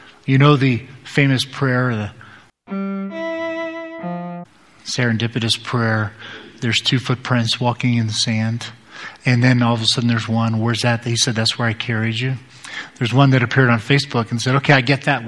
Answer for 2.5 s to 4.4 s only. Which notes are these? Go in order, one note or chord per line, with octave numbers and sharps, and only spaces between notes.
G3
E4
F3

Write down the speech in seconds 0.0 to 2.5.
You know the famous prayer, the